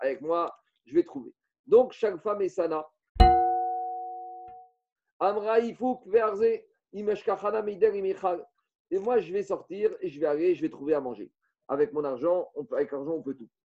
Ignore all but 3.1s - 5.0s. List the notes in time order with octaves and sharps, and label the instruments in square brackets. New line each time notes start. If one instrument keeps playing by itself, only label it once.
[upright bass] F4 [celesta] A#4 F#5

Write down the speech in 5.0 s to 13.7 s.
Amra, il faut Et moi, je vais sortir et je vais aller, je vais trouver à manger. Avec mon argent, on peut, avec l'argent, on peut tout.